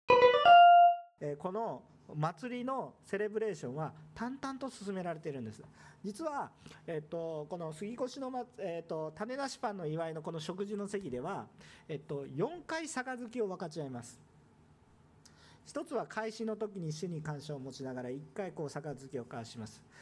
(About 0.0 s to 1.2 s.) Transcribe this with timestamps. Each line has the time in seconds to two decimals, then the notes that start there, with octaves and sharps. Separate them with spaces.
0.10 B4
0.22 B4
0.34 D5
0.45 F5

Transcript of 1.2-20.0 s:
この祭りのセレブレーションは淡々と進められているんです。実は、えっと、この杉越の、えっと、種なしパンの祝いのこの食事の席では、えっと、4回杯を分かち合います。一つは開始の時に主に感謝を持ちながら1回こう杯を交わします。